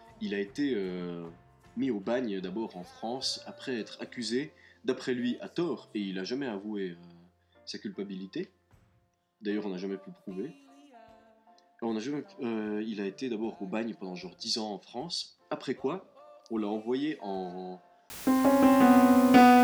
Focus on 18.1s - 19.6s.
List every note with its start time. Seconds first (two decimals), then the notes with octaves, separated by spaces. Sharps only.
18.27 C4
18.45 C#4
18.63 C4
18.80 B3
19.34 B3